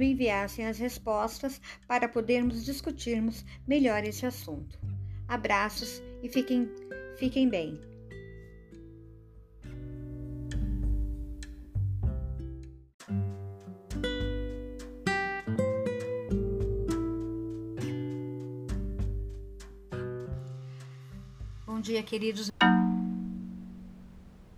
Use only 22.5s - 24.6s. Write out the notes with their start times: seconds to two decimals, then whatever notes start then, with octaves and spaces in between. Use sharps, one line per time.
22.61 F#3 A#3 D#4 B5 F6 G6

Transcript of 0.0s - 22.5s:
me enviassem as respostas para podermos discutirmos melhor esse assunto. Abraços e fiquem, fiquem bem. Bom dia, queridos